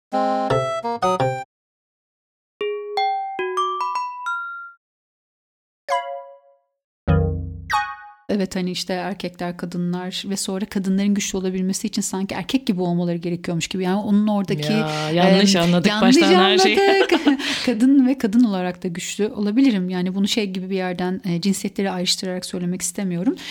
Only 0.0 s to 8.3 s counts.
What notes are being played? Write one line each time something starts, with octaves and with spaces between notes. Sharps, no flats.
G#3 C4
C3 A4 E5
A#3
F#3 F#5 D#6
C3 G5
G#4
G5
F#4
D6
B5
B5
F6
C#5 F5 B5
B1 F2 D#3
G#5 C#6 D#6 F#6 G6 A#6